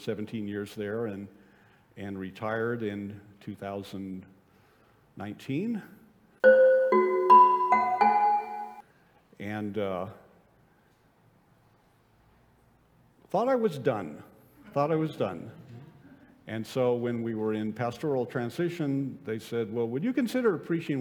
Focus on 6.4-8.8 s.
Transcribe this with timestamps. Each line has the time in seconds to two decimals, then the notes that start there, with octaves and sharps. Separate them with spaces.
6.44 C5
6.92 F#4
7.30 B5
7.72 F#5
8.01 G#5